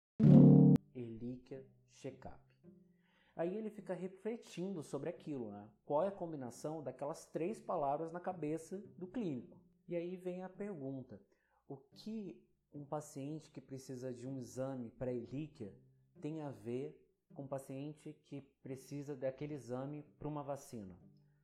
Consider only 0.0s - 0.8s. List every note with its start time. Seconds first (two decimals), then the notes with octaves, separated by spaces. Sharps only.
0.20 A3
0.23 D3
0.27 F#3
0.30 C4
0.34 A#3